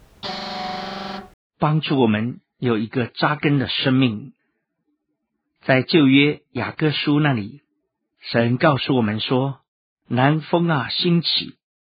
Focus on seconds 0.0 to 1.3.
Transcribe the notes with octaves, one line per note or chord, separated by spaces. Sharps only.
G3 F#4